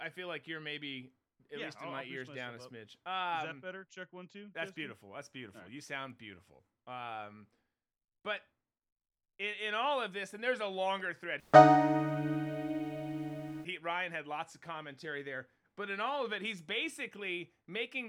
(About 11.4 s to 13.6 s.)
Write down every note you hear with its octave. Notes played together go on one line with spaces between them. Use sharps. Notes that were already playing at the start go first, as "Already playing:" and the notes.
D3 D#4 D#5 F#5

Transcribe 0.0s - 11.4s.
I feel like you're maybe at Yeah, least in I'll- my ears down a smidge. Is Um, that better? Check one, two. That's Justin? beautiful. That's beautiful. Alright. You sound beautiful. Um, but in, in all of this, and there's a longer thread.